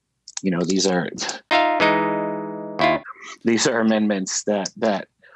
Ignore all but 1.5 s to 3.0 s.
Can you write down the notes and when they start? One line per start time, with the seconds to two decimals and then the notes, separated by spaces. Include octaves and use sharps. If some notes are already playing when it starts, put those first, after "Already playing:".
1.51 D#4 F4 E5 F5
1.80 E3 G#3 D#4
2.79 D#2 E4 F4